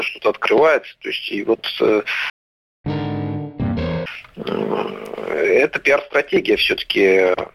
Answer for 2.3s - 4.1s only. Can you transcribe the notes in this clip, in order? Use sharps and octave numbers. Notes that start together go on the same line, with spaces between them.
G#2 D3 D#4 A#4
E2 G2 C3 A#3
E2 A#4 C5 C#5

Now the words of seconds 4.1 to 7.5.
это пиар-стратегия все-таки